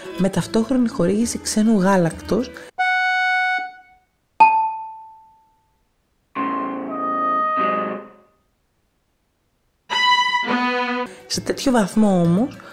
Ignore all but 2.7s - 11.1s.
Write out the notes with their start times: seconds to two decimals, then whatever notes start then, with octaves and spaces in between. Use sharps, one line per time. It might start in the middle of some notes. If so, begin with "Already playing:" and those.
2.79 F#5
4.40 A5
6.36 A2 C#3 C6
6.89 D#5
7.57 C3 F#3 G#3
9.91 B5
10.46 B3